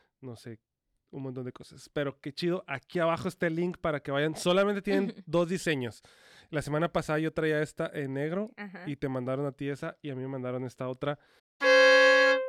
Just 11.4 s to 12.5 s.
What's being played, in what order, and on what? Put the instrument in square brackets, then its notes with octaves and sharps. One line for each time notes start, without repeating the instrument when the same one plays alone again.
[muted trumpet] C#4 [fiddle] C5